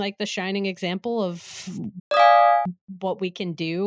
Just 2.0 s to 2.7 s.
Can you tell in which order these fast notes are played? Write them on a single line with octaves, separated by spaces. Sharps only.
D5 D#6 F5 G#5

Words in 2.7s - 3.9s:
what we can do